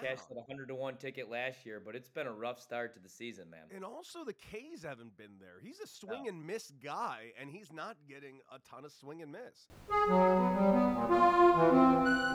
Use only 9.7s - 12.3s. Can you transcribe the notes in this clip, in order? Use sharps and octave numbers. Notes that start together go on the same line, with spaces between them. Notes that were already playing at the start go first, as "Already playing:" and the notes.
G#4
F#3
B3
G3
B3
A#2
F4
E3
C4
F#6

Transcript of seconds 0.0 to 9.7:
cash that 100 to 1 ticket last year, but it's been a rough start to the season, man. And also, the K's haven't been there. He's a swing no. and miss guy, and he's not getting a ton of swing and miss.